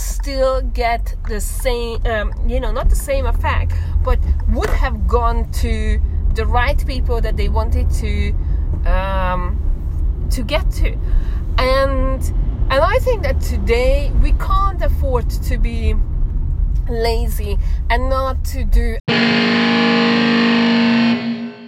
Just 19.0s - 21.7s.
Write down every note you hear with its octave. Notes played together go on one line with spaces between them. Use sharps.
A#3 G#4